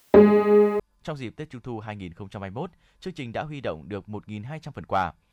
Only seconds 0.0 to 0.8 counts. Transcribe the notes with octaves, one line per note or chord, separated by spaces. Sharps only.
G#3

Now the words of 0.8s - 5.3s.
trong dịp Tết Trung thu 2021, chương trình đã huy động được 1.200 phần quà.